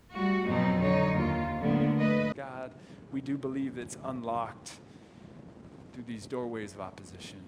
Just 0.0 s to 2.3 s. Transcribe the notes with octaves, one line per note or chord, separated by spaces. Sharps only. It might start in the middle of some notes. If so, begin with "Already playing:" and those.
G3 A3 F#4
F2 B2 F#3 C4 D#4
D3 F#3 D#4 C#5
D#2 F4
A2 D3 F3 A#3 B3
A3 B4 D#5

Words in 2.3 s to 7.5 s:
God, we do believe it's unlocked through these doorways of opposition.